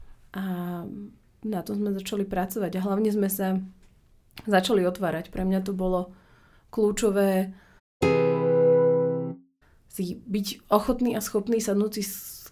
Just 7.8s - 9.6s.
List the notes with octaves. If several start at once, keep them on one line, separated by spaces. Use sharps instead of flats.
C3 E3 G#4 B4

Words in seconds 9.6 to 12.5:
si byť ochotný a schopný sadnúť si